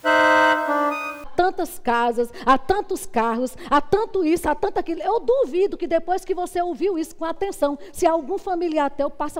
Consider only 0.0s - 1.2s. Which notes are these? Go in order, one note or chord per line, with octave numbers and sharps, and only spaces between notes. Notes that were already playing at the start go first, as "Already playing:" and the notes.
D#4 C5 E5 F#6
D4
D#6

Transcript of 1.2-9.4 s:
tantas casas, a tantos carros, a tanto isso, a tanto aquilo. Eu duvido que depois que você ouviu isso com atenção, se algum familiar teu passa